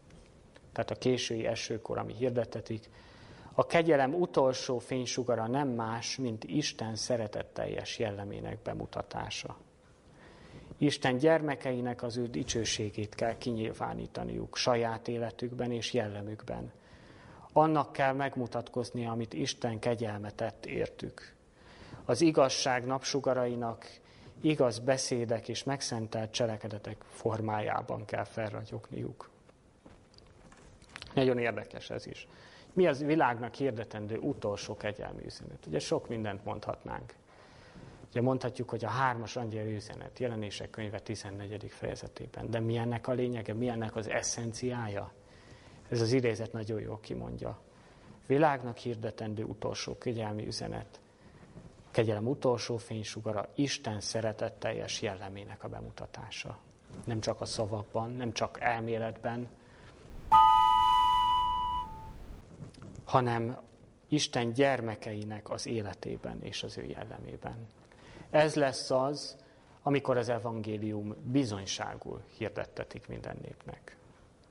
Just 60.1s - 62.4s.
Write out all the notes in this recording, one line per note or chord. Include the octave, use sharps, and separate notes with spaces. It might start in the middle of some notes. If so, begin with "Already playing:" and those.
A5 B5 D#6